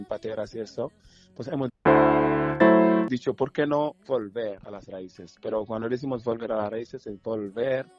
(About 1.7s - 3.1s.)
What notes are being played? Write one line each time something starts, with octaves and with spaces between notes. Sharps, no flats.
D2 D3 E4 C5
F#3 A3 E4 C5 A6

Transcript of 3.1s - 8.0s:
dicho, ¿por qué no volver a las raíces? Pero cuando decimos volver a las raíces, es volver